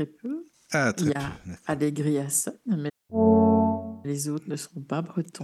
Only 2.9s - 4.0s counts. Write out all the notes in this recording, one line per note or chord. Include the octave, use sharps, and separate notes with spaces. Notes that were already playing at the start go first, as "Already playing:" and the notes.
F#2 A3